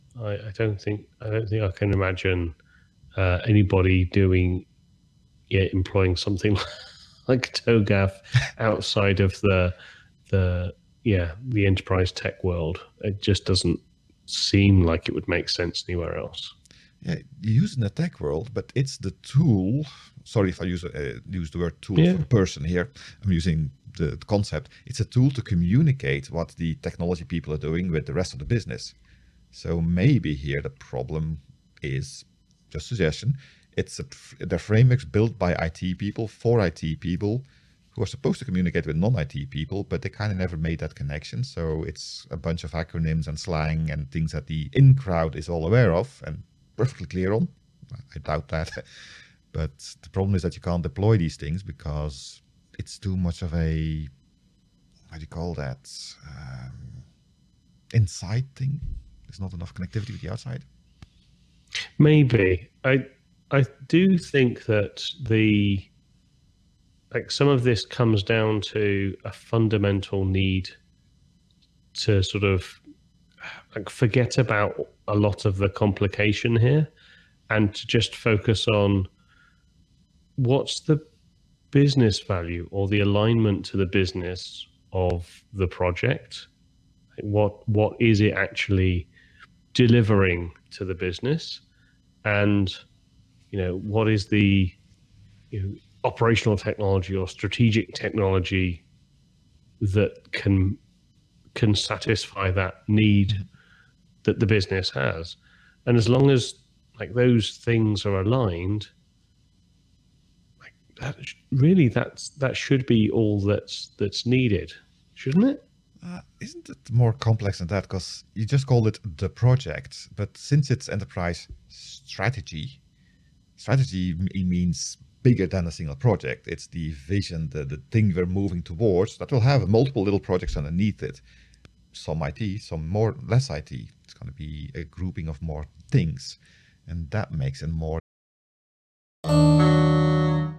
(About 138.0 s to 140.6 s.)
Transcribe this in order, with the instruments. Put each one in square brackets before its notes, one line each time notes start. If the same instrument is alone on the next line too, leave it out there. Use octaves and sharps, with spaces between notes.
[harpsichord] D#2 D4
[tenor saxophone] F#3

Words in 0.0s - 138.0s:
I, I don't think I don't think I can imagine uh, anybody doing, yeah, employing something like TOGAF outside of the the yeah the enterprise tech world. It just doesn't seem like it would make sense anywhere else. Yeah, you use in the tech world, but it's the tool. Sorry if I use uh, use the word tool yeah. for person here. I'm using the, the concept. It's a tool to communicate what the technology people are doing with the rest of the business. So maybe here the problem is just a suggestion. It's a, the frameworks built by IT people for IT people who are supposed to communicate with non-IT people, but they kind of never made that connection. So it's a bunch of acronyms and slang and things that the in crowd is all aware of and perfectly clear on. I doubt that. but the problem is that you can't deploy these things because it's too much of a how do you call that um, inside thing. There's not enough connectivity with the outside. Maybe I I do think that the like some of this comes down to a fundamental need to sort of like forget about a lot of the complication here and to just focus on what's the business value or the alignment to the business of the project. What what is it actually delivering to the business? And you know what is the you know, operational technology or strategic technology that can can satisfy that need that the business has and as long as like those things are aligned like that really that's that should be all that's that's needed shouldn't it uh, isn't it more complex than that? Because you just called it the project, but since it's enterprise strategy, strategy means bigger than a single project. It's the vision, the, the thing we're moving towards that will have multiple little projects underneath it. Some IT, some more less IT. It's going to be a grouping of more things. And that makes it more